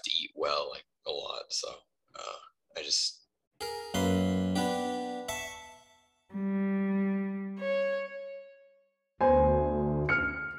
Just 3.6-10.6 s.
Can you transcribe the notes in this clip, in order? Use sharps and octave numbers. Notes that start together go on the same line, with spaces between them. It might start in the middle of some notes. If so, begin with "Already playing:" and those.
G#4 A#4
F#2 A#3 B4 C6
B3 D4 G4
E5 A5 C#6
G3
C#5
D2 B3 C5 G#5
F6 C#7